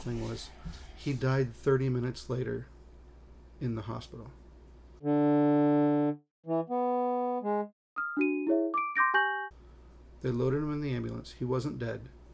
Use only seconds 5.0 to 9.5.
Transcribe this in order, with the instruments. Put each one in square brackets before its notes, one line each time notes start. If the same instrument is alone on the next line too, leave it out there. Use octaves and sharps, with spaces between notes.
[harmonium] D3
E3
B3
G#3
[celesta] D#6 F6
D4 F#4 D#7
E4 G#4 C#5 E5
D6 D7
C6 D6 G6 A#6 D7
G4 G#5 C#6 G6 A#6 F#7